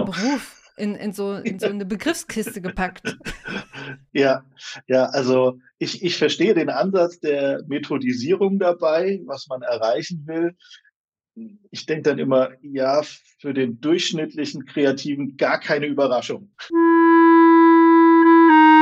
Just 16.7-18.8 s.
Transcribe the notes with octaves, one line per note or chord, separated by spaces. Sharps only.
E4
E4
D#4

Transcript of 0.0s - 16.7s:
unser Beruf in, in, so, in so eine Begriffskiste gepackt. Ja, ja, also ich, ich verstehe den Ansatz der Methodisierung dabei, was man erreichen will. Ich denke dann immer, ja, für den durchschnittlichen Kreativen gar keine Überraschung.